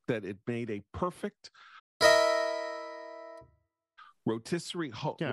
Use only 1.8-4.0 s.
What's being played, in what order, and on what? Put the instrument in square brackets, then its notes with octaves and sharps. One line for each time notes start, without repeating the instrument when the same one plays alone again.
[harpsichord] E4 A#4 D#5 E5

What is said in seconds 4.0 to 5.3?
rotisserie ho- Yeah.